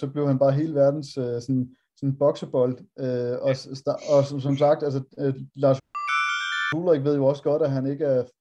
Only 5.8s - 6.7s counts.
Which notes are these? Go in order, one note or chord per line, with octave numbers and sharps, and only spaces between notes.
D6
E6 F#6 C#7 D7
F6 G7
G6
F#6 A6